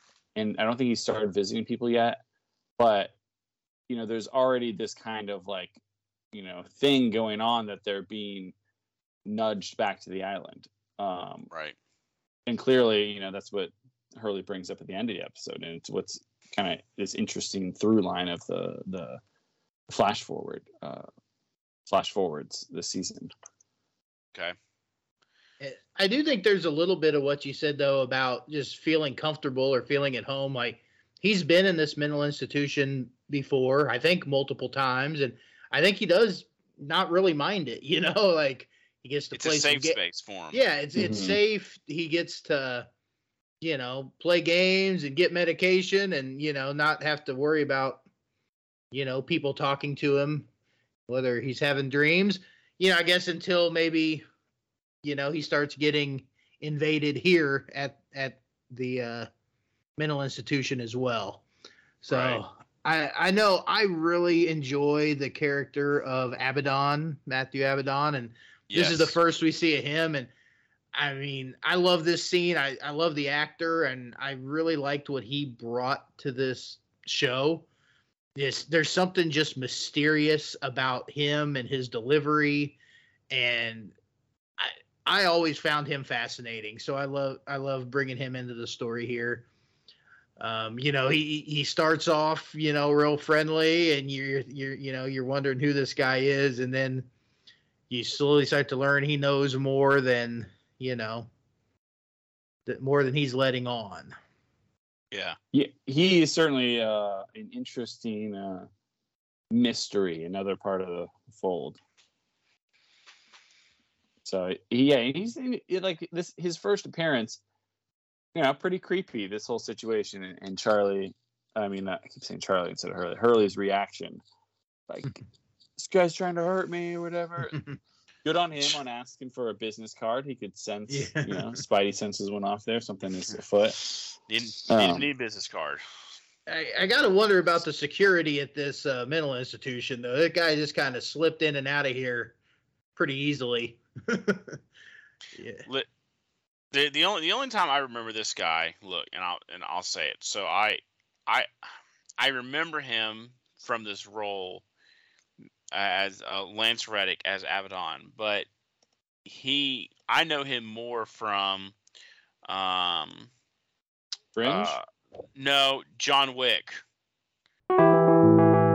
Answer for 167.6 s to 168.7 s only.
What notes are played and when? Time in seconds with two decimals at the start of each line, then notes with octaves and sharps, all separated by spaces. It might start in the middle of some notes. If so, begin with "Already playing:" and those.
167.70 F#4
167.78 E3 E4 G4
167.93 E3
168.08 E3
168.23 A2
168.38 E3
168.53 E3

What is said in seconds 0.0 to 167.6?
and I don't think he started visiting people yet. But you know, there's already this kind of like you know thing going on that they're being nudged back to the island. Um, Right. and clearly, you know, that's what Hurley brings up at the end of the episode, and it's what's kind of this interesting through line of the the flash forward, uh, flash forwards this season. Okay. I do think there's a little bit of what you said though about just feeling comfortable or feeling at home. Like he's been in this mental institution before, I think multiple times, and I think he does not really mind it. You know, like he gets to It's a play some safe ga- space for him. Yeah, it's it's Mhm. safe. He gets to, you know, play games and get medication, and you know, not have to worry about, you know, people talking to him, whether he's having dreams. You know, I guess until maybe, you know, he starts getting invaded here at at the uh, mental institution as well. So. Right. I, I know I really enjoy the character of Abaddon, Matthew Abaddon, and this is the first we see of him and i mean i love this scene I, I love the actor and i really liked what he brought to this show this there's something just mysterious about him and his delivery and i i always found him fascinating so i love i love bringing him into the story here um, you know, he he starts off, you know, real friendly, and you're you're you know you're wondering who this guy is, and then you slowly start to learn he knows more than you know that more than he's letting on Yeah. Yeah, he is certainly uh, an interesting uh, mystery, another part of the fold. So yeah, he's like this. His first appearance, you know, pretty creepy. This whole situation, and, and Charlie. I mean, I keep saying Charlie instead of Hurley. Hurley's reaction, like this guy's trying to hurt me or whatever. Good on him on asking for a business card. He could sense, Yeah. you know, Spidey senses went off there. Something is afoot. Didn't, Um, didn't need a business card. I, I got to wonder about the security at this uh, mental institution, though. That guy just kind of slipped in and out of here pretty easily. yeah. The the only the only time I remember this guy, look, and I'll and I'll say it. So I I I remember him from this role as uh, Lance Reddick as Abaddon, but he I know him more from um Fringe. uh, no John Wick